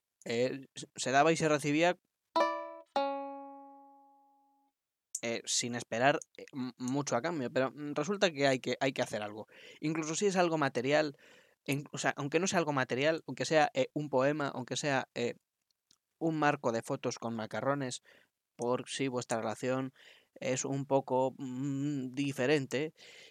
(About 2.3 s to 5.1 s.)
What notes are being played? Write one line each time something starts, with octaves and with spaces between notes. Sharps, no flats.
E4 D5
C#4